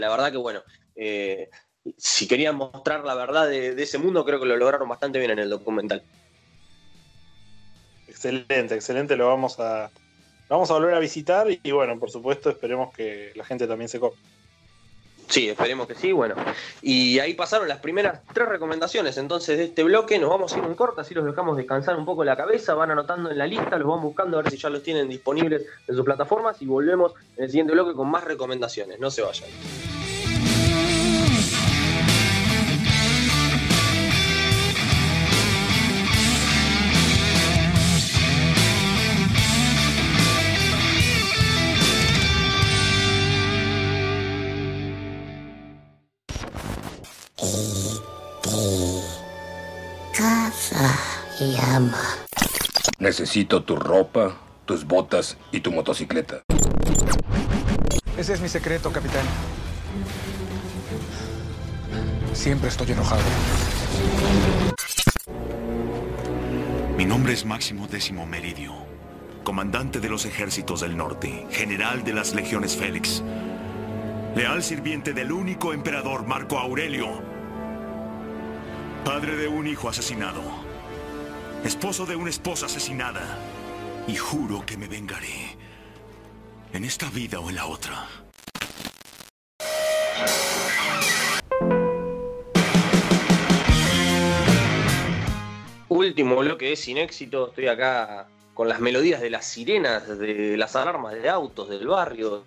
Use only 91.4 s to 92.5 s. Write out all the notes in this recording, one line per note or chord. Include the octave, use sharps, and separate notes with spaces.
C5
F3 A3 C4
B4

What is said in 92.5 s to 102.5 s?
Último bloque es sin éxito. Estoy acá con las melodías de las sirenas, de las alarmas de autos del barrio.